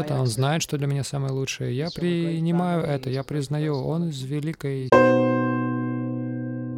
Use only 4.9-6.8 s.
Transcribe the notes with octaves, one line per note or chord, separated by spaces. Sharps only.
B2 B3 D#4 C5